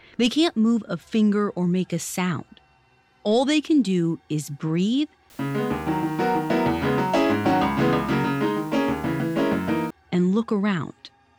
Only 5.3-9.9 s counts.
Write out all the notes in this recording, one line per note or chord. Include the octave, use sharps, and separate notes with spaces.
C#3
G#3 B3
D#2
D#3 F#3
D#3
F#3 B3 F#4 A#4
D#3
F#3 B3 E4 A#4
E2
C#3 G#3 B3
F#3
C#4 E4 G#4
G#2
D#3 F#3 C#4 F#4
C#2
C#3 E3 G#3 B3
C#2
C#3 F#3 A#3
C#3
G#3 D#4
D#3
A#3 C#4 G#4
D#2
C#3 E3
E3
G#3 C#4 E4 A#4
F#2
E3 A#3 D#4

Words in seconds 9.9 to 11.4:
and look around.